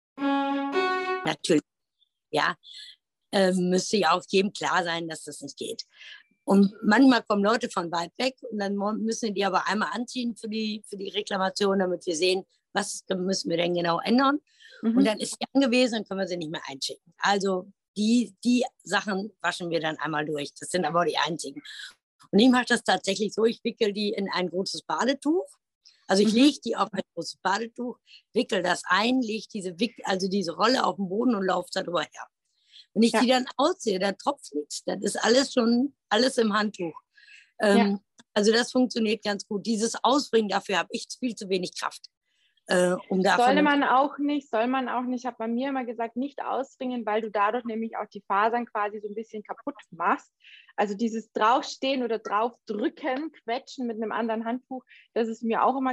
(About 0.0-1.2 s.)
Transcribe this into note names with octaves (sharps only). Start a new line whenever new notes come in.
C#4
F#4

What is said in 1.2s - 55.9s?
natürlich, ja, äh, müsste ja auch jedem klar sein, dass das nicht geht. Und manchmal kommen Leute von weit weg und dann müssen die aber einmal anziehen für die, für die Reklamation, damit wir sehen, was müssen wir denn genau ändern. Mhm. Und dann ist sie angewiesen, dann können wir sie nicht mehr einschicken. Also die, die Sachen waschen wir dann einmal durch. Das sind aber die einzigen. Und ich mache das tatsächlich so, ich wickel die in ein großes Badetuch. Also ich mhm. lege die auf ein großes Badetuch, wickel das ein, lege diese, Wick also diese Rolle auf den Boden und laufe darüber her. Wenn ich ja. die dann aussehe, da tropft nichts. Das ist alles schon, alles im Handtuch. Ähm, ja. Also das funktioniert ganz gut. Dieses Ausbringen, dafür habe ich viel zu wenig Kraft. Äh, um soll man auch nicht, soll man auch nicht, hat man mir immer gesagt, nicht ausbringen, weil du dadurch nämlich auch die Fasern quasi so ein bisschen kaputt machst. Also dieses draufstehen oder draufdrücken, quetschen mit einem anderen Handtuch, das ist mir auch immer